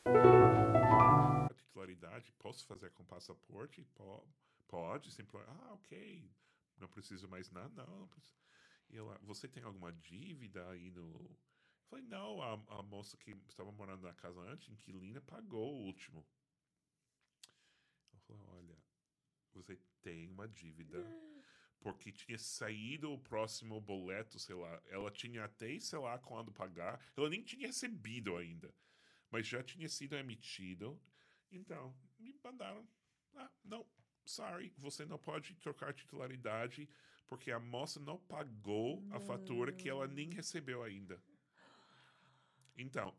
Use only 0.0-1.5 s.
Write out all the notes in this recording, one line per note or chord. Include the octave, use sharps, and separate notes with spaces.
B2 B4
A4
B1 F#4
A4
A1
A1
B1 E5
A5
B1 B5
D6
D3